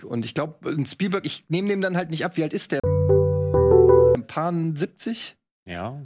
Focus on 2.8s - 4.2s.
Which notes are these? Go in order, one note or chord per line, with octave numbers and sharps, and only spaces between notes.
F#2 D3 B4
G4 B4
E2 B2 G4 B4
F#4 A4
G4 B4